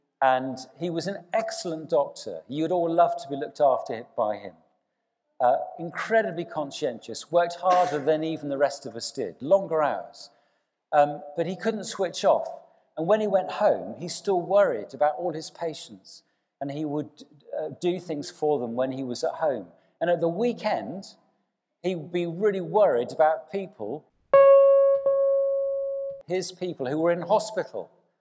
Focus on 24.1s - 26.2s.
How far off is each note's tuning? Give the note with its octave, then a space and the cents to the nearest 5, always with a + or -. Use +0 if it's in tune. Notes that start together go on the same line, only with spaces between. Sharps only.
C#5 -10
C#5 -15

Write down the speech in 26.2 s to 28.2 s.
his people, who were in hospital.